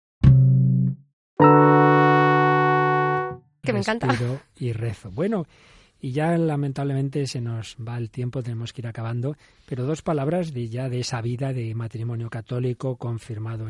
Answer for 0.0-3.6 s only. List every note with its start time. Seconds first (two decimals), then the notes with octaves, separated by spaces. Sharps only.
0.23 C3 F#3
1.40 D3 F#4 B4 A#5 E6